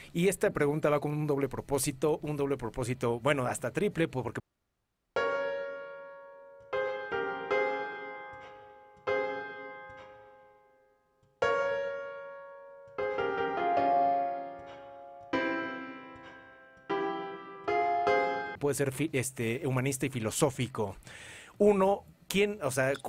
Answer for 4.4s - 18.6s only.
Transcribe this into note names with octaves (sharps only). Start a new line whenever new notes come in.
A#4 C#5
G#4 C5
G4 A#4
G#4 C5
G#4 C5
A#4 C#5
G#4 C5
G4 A#4
G4 A#4
F4 G#4
C#4 F4
C4 E4
E4 G4
F4 G#4
G#4 C5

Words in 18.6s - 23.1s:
puede ser este, humanista y filosófico. Uno, ¿Quién, o sea,